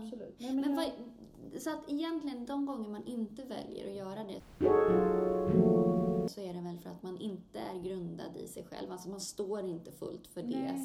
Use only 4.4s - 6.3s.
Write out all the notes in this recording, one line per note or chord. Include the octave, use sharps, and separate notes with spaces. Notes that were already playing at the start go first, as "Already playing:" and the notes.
D#4 F#4 G#4 A4 C#5
F#3 F4
D#3 F3 F#3 A3 A#3